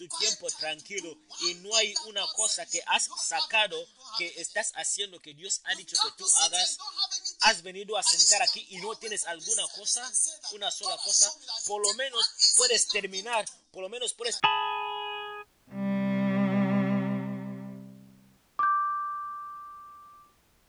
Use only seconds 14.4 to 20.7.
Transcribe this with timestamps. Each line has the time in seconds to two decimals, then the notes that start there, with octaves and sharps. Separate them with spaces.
14.44 G#4 A5 B5
15.71 C3 G3
18.59 D6 G6